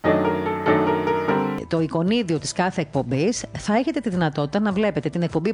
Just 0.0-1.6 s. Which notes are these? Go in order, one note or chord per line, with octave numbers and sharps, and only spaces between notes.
F#2 D#3 F#3 A3 D4 D#5
A#4
A4
F#2 D#3 F#3 A3 D4 A4
A#4
A#4
D3 G3 C4 A#4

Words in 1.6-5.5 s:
το εικονίδιο της κάθε εκπομπής, θα έχετε τη δυνατότητα να βλέπετε την εκπομπή